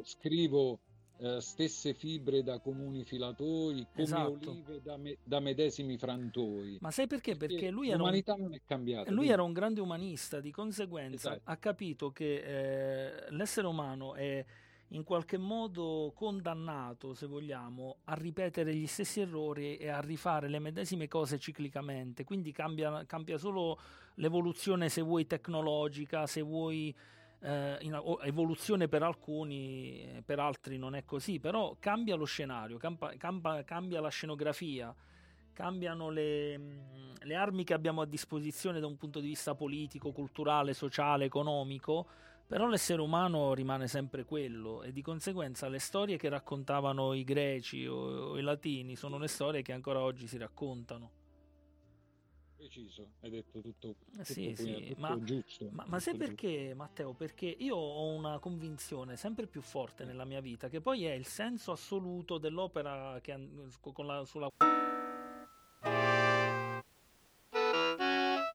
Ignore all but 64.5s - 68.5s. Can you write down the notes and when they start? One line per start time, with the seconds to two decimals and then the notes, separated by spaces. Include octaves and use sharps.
64.61 B3 D4 D#4 E6
65.85 A#2 E4 G4 G#4 C5 D5
67.55 B3 A4 B4
67.73 E3 B4 F6
68.00 C#4 F#4
68.36 E5